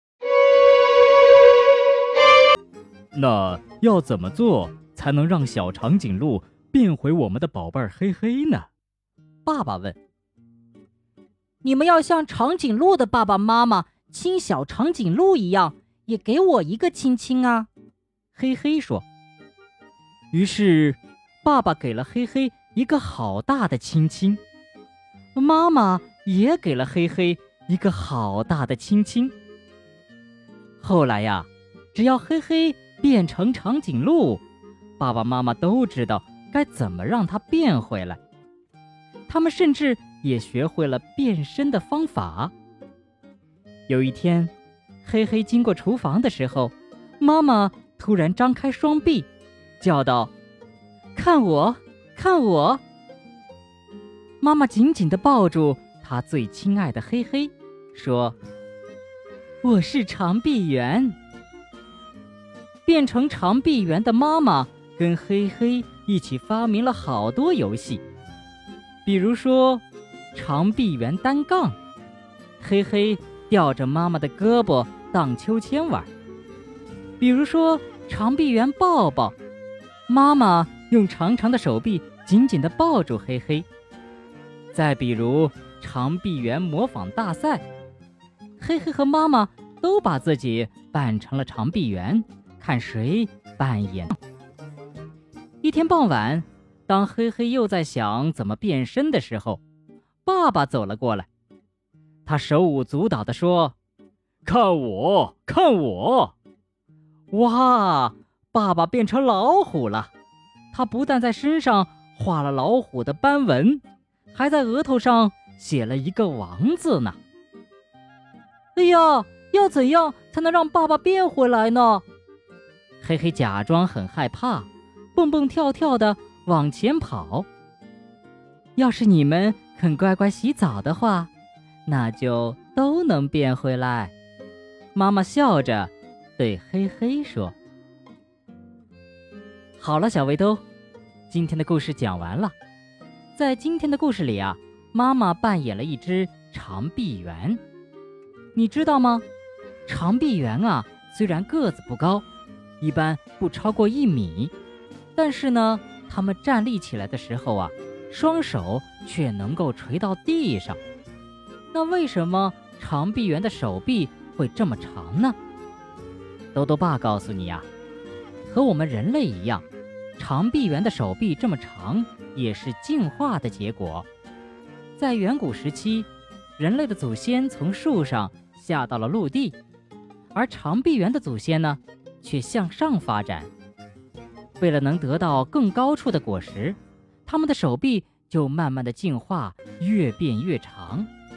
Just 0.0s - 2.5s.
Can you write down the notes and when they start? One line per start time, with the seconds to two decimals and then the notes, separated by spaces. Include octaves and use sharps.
0.25 B4 C#5
2.15 C5 D5